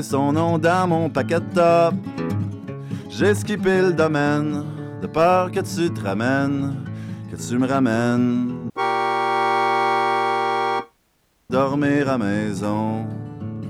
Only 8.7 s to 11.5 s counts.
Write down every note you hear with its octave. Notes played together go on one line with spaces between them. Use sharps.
A#2 G4 A#4 C#6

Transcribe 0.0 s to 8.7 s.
son nom dans mon paquet de top. J'ai skippé le domaine de peur que tu te ramènes, que tu me ramènes